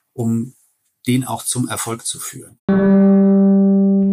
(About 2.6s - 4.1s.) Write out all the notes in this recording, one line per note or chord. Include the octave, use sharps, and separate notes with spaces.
G3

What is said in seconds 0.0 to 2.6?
um den auch zum Erfolg zu führen.